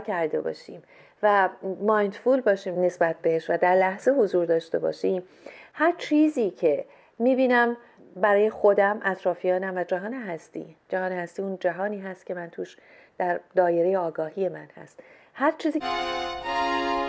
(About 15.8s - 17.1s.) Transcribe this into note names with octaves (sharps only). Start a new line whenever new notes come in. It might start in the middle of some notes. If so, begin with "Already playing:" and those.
Already playing: C4 F4 G#4 F#5
C#4 F4 G#4 A#5